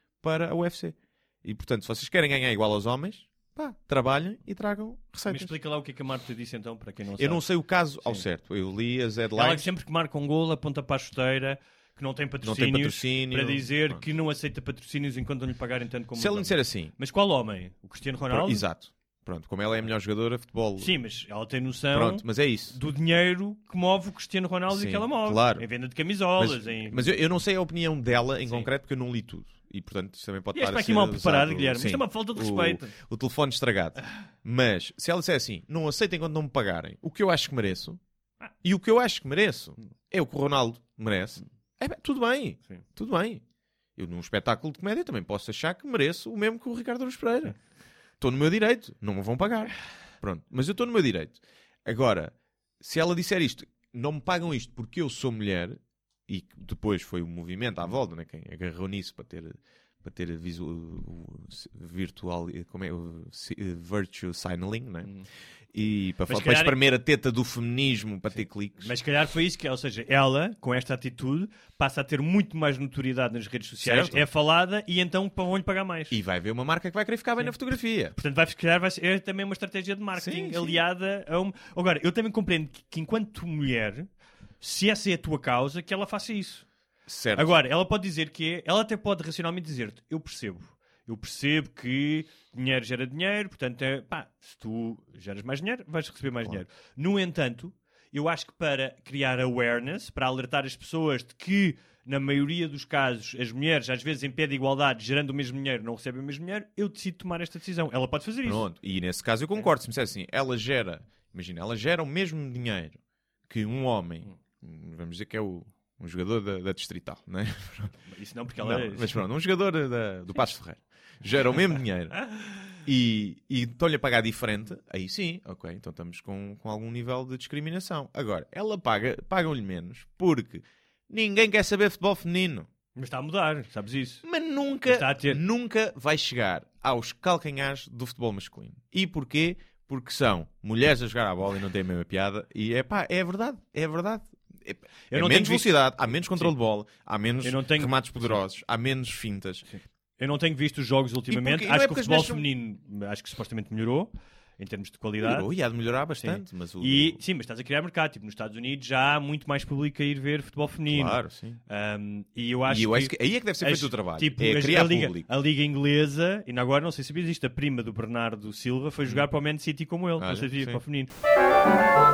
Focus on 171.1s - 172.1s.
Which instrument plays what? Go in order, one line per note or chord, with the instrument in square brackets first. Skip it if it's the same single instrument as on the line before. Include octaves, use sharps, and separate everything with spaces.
[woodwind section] D5 E5
C4 C#4 F#4 C5 C#5 G5
D2 D4 G5 D6
C3 F#3 G3 A3 B3 D4
C#5 F5 A5
C2 D3 E6